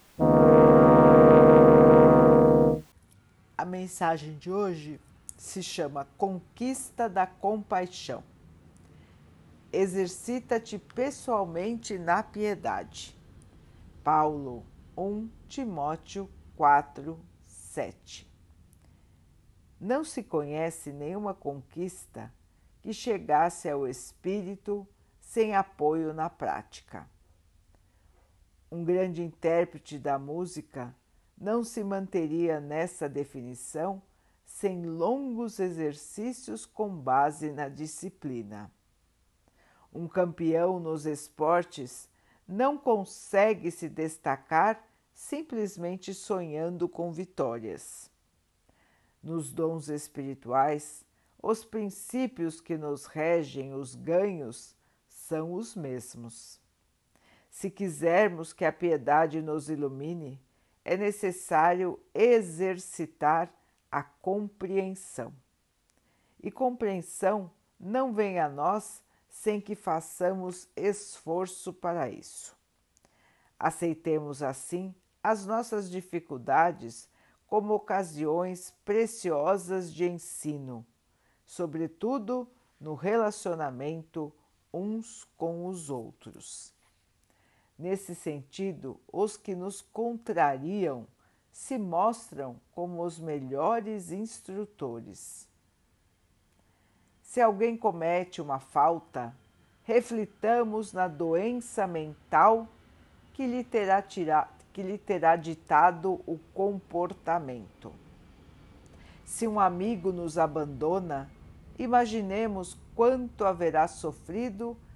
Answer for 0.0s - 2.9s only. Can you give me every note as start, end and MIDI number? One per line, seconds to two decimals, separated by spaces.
0.20 2.73 37
0.20 2.73 51
0.20 2.73 58
0.20 2.73 59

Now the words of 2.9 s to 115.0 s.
A mensagem de hoje se chama Conquista da Compaixão exercita-te pessoalmente na piedade. Paulo 1 Timóteo 4, 7. Não se conhece nenhuma conquista que chegasse ao espírito sem apoio na prática. Um grande intérprete da música não se manteria nessa definição sem longos exercícios com base na disciplina. Um campeão nos esportes não consegue se destacar simplesmente sonhando com vitórias. Nos dons espirituais, os princípios que nos regem os ganhos são os mesmos. Se quisermos que a piedade nos ilumine, é necessário exercitar a compreensão. E compreensão não vem a nós sem que façamos esforço para isso. Aceitemos assim as nossas dificuldades como ocasiões preciosas de ensino, sobretudo no relacionamento uns com os outros. Nesse sentido, os que nos contrariam se mostram como os melhores instrutores. Se alguém comete uma falta, reflitamos na doença mental que lhe terá, tira, que lhe terá ditado o comportamento. Se um amigo nos abandona, imaginemos quanto haverá sofrido